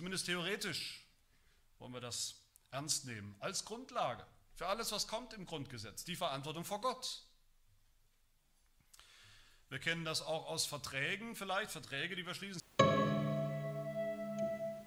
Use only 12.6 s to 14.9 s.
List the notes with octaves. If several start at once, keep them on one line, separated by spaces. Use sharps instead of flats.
D3 G#3 C#5 E5